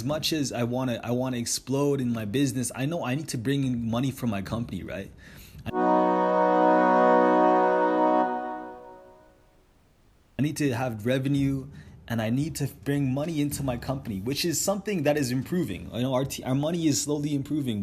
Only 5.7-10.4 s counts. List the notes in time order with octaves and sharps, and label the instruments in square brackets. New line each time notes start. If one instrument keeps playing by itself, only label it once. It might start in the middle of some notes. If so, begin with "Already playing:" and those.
[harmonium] F#3 B3 D#4 F#4